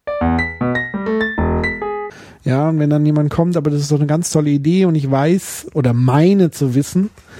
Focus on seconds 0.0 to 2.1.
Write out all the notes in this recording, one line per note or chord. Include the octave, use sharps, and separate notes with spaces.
D5
E2
B6
B2
A#6
G3
A3
A6
E1
B6
G#4